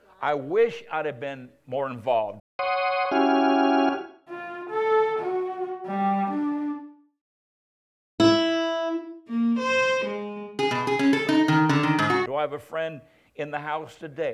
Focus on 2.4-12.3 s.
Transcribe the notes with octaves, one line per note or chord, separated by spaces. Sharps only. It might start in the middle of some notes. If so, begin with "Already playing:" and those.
C#5 F#5 C6 D#6
C#4 E4 F#4 G4 G#5 F6
F4
A4
F#4
G3
D4
E4
A#3
C5
G#3
G#4
B2
G#4
C#4
A4
D#4
D#3
D3
D#3
G#2
F#4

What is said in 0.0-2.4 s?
I wish I'd have been more involved.